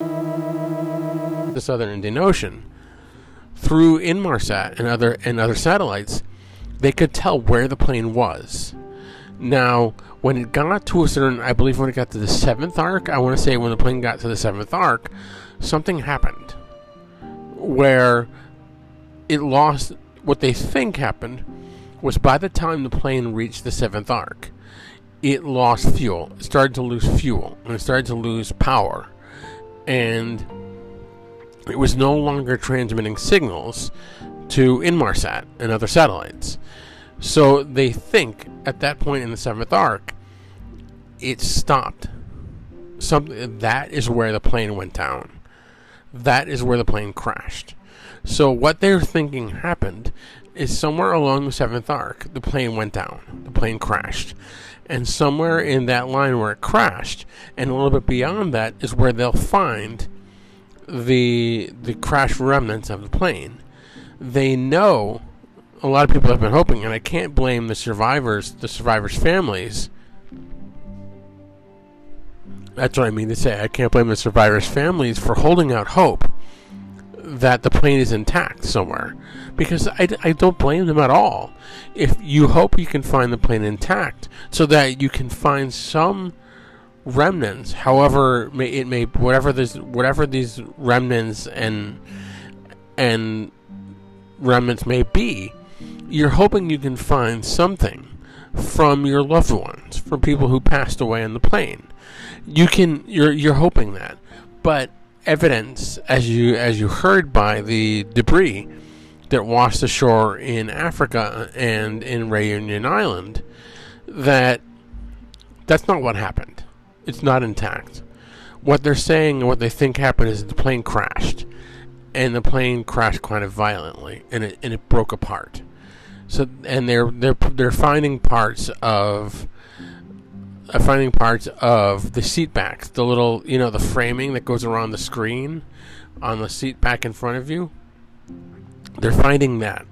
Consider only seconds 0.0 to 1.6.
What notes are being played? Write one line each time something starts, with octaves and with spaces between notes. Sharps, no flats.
D#3 E3 E4